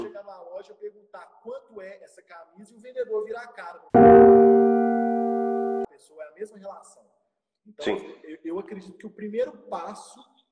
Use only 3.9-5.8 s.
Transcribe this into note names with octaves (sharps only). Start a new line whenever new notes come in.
A#3 G4 F5 F#5